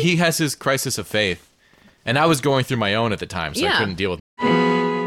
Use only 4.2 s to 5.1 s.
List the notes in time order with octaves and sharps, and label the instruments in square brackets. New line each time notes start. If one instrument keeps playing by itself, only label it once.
[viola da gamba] F3 F#3 B3 [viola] G#4 B5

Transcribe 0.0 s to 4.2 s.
He has his crisis of faith. And I was going through my own at the time, so I couldn't deal with